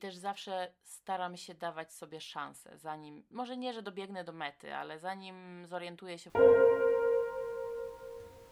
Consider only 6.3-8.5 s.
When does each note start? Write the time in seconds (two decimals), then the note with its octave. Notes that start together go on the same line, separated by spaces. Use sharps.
6.35 A#4 C5